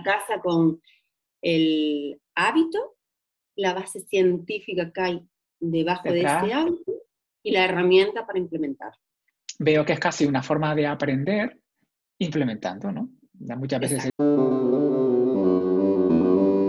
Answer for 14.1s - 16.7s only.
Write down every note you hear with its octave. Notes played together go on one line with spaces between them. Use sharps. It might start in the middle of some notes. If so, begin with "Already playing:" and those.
D3
C3
C3
B2
C3
D3
C3
B2
C3
G2
F#2
F#2
G2
F#2
E2
F#2
G2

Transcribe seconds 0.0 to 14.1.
casa con el hábito, la base científica que hay debajo de ese hábito y la herramienta para implementar. Veo que es casi una forma de aprender implementando, ¿no? Muchas veces se